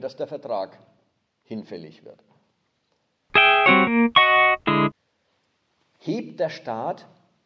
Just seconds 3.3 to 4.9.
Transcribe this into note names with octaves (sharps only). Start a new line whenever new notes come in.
G#4 E5 G5
G3 C4 F#4 C#5
A#3
F#4 D#5 F#5 C#6
D3 G#3 E4